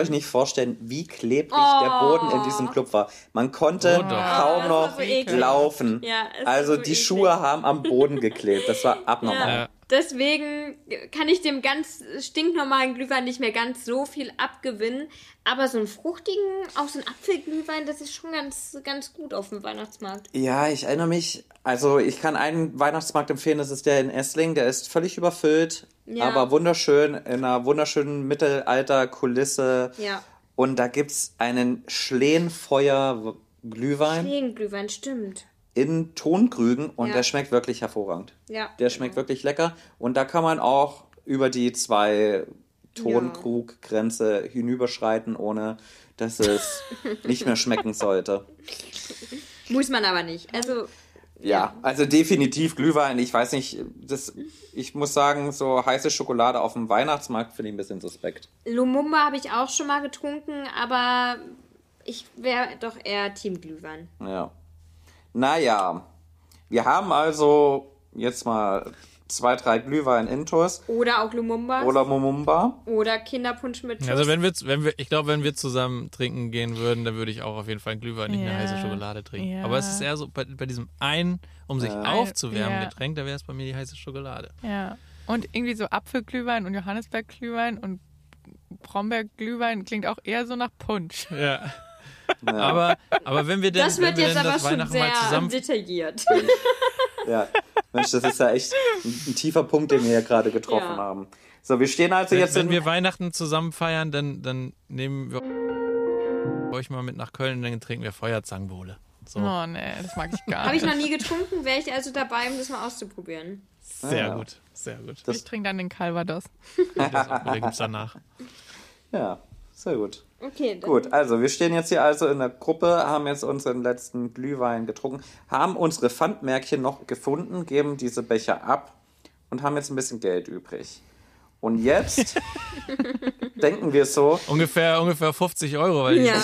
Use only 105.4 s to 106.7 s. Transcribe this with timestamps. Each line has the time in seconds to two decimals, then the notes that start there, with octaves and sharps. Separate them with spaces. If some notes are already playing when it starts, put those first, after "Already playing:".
Already playing: C4
105.50 A#4
105.69 A#4
105.88 A#4
106.07 F4
106.26 C4
106.45 D#3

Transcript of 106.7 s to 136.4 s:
euch mal mit nach Köln und dann trinken wir Feuerzangenbowle. So, Oh nee, das mag ich gar Habe ich nicht. noch nie getrunken, wäre ich also dabei, um das mal auszuprobieren. sehr ja. gut, sehr gut. Das- Ich trinke dann den Calvados. Das Oder gibt's danach. ja, sehr gut. Okay, dann Gut, also wir stehen jetzt hier also in der Gruppe, haben jetzt unseren letzten Glühwein getrunken, haben unsere Pfandmärkchen noch gefunden, geben diese Becher ab und haben jetzt ein bisschen Geld übrig. Und jetzt denken wir so, Ungefähr, ungefähr 50 Euro, weil die Ja.